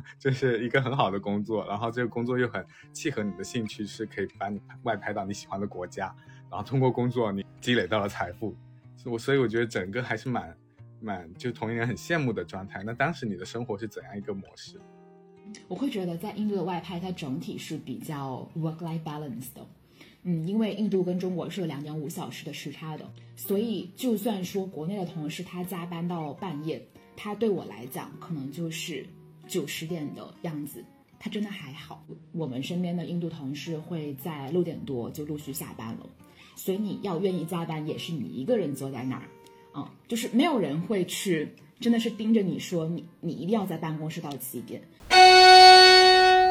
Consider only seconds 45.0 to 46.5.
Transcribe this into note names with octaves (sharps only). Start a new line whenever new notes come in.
F#4 F#5